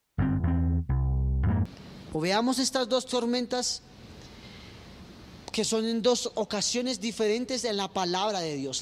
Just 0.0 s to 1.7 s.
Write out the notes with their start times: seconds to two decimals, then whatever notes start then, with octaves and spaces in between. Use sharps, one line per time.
0.18 G1 F#2 C3 C4
0.43 E2 C4
0.89 C2
1.46 F2 G#2 A3 A#3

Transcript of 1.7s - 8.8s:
O veamos estas dos tormentas que son en dos ocasiones diferentes en la palabra de Dios.